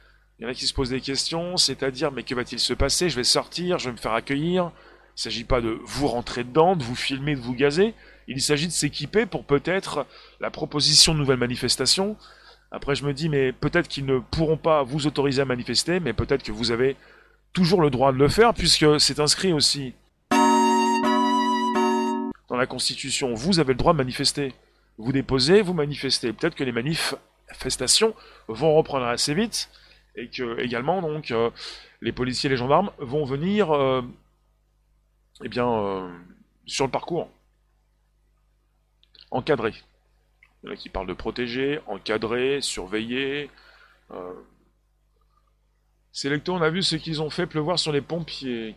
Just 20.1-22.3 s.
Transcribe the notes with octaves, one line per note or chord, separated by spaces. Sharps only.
A#3 C#4 F#4 A#5
A#3 C#4 F#4 B5
A#3 C#4 F#4 A#5